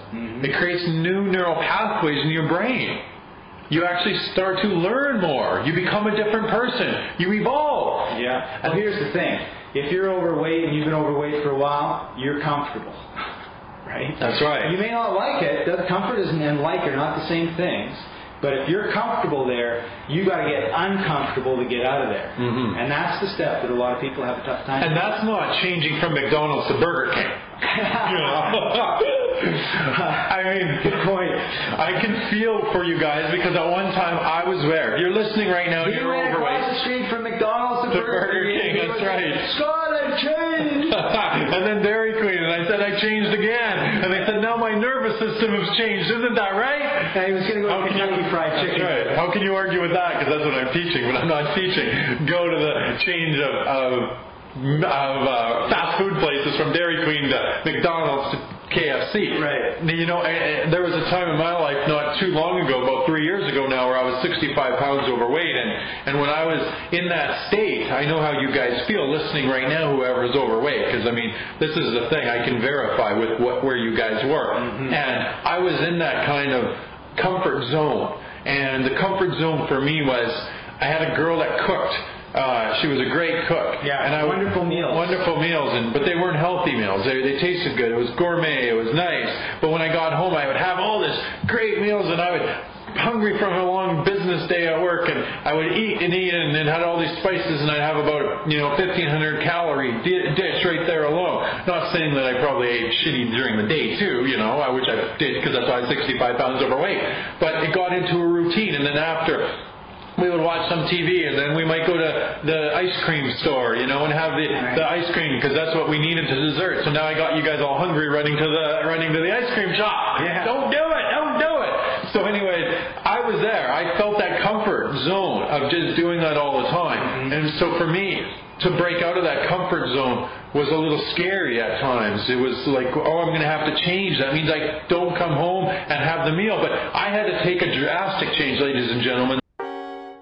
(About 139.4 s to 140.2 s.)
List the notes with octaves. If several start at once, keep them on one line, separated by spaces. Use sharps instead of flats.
C#4 G4 A#4 F#5